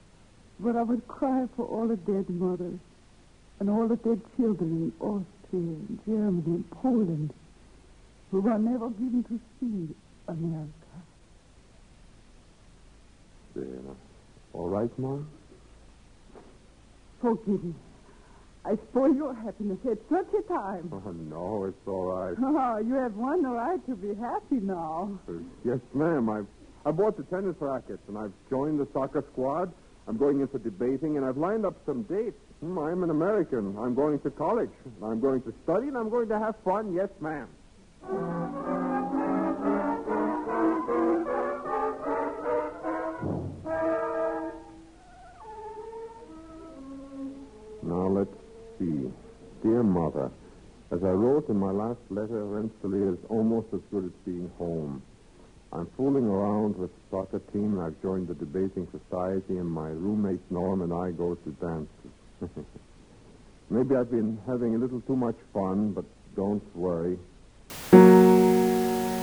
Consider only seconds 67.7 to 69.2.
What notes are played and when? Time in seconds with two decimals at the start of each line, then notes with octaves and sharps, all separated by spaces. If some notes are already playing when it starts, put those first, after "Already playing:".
67.92 F#3 A#3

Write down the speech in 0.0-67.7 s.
But I would cry for all the dead mothers and all the dead children in Austria and Germany and Poland who were never given to see America. There. All right, Mom? Forgive me. I spoil your happiness at such a time. Oh, no, it's all right. Oh, you have one right to be happy now. Yes, ma'am. I've, I bought the tennis rackets and I've joined the soccer squad. I'm going in for debating and I've lined up some dates. Hmm, I'm an American. I'm going to college. I'm going to study and I'm going to have fun. Yes, ma'am. Now let's see. Dear Mother, as I wrote in my last letter, Rensselaer is almost as good as being home. I'm fooling around with the soccer team, and I've joined the debating society, and my roommate Norm and I go to dances. Maybe I've been having a little too much fun, but don't worry.